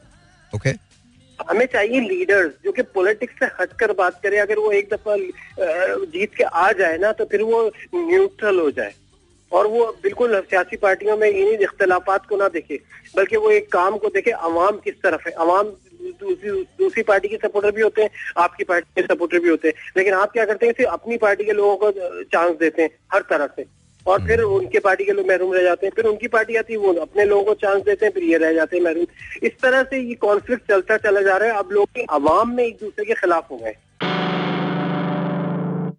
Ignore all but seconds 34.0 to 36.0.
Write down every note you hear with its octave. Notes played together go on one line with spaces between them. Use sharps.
D3 F3 G3 F#4